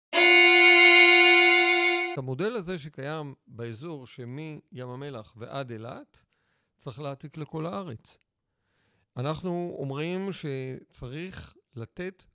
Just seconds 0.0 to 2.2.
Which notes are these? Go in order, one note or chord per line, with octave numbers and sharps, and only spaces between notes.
F4 F#5